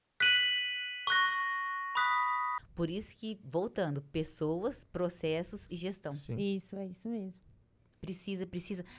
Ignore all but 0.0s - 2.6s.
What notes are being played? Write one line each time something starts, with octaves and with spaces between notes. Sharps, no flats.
F#6 B6 D#7 F#7
C#6 F#6 A#6
B5 D#6 F#6 B6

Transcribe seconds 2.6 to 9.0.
Por isso que, voltando, pessoas, processos e gestão. Sim. isso, é isso mesmo. Precisa, precisa.